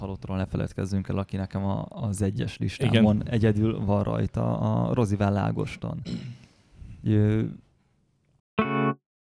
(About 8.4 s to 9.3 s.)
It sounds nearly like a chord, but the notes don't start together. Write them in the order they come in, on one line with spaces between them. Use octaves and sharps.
A3 F#4 C#3